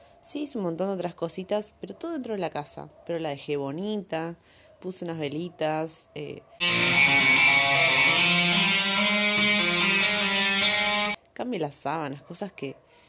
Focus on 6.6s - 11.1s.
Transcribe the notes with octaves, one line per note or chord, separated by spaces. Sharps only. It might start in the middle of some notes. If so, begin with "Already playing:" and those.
Already playing: F3
A#2
C3
C#3
C#3
C3
E3
C#3
E3
C3
C#3
E3
F3
G#3
G3
G#3
G#3
F3
G3
G#3
G3
G#3